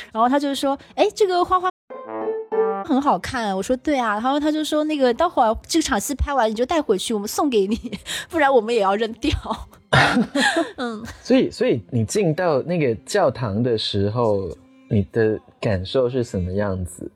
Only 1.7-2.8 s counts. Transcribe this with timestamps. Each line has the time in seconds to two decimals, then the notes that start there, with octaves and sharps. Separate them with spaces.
1.90 C5
2.06 A2
2.21 A4
2.52 G3 A4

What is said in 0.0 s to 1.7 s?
然后他就说，哎，这个花花。